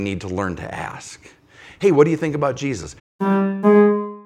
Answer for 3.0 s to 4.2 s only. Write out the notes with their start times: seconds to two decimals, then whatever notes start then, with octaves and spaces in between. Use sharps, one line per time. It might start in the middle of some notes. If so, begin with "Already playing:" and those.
3.21 G3
3.64 G#3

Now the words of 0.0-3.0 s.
need to learn to ask. Hey, what do you think about Jesus?